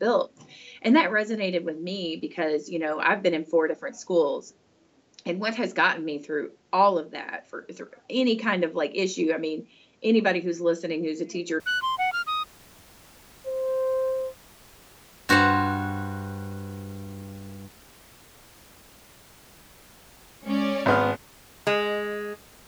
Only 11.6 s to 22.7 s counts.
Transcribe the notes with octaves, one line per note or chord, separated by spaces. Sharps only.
F#6
C6
F#5
F6
D#6
C5
G2 F#4 C5 F5 F#5
G#3 C#4 D5
G#1 B3 F6
G#3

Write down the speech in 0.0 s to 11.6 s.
built. And that resonated with me because you know i've been in four different schools. And what has gotten me through all of that for through any kind of like issue i mean anybody who's listening who's a teacher